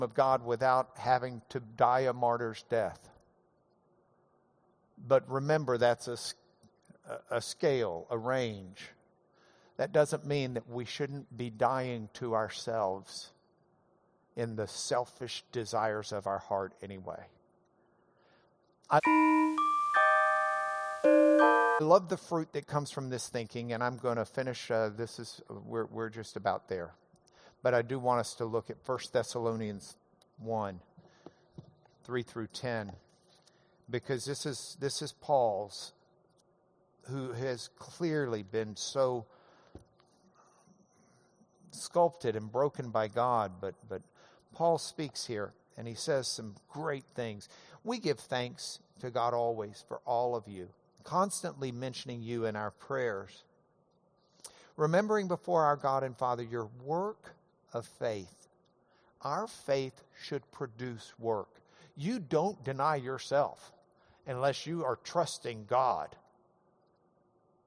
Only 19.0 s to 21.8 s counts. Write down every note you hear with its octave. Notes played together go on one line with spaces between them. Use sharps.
D#4 A#5 B5 A#6 D7
D6
D#5 G5 D6 D#6 G6 A6
D#4 C5 D5
A#4 F5 A5 B5 D6 G6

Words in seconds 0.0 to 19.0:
of God without having to die a martyr's death. But remember, that's a, a scale, a range. That doesn't mean that we shouldn't be dying to ourselves in the selfish desires of our heart anyway. I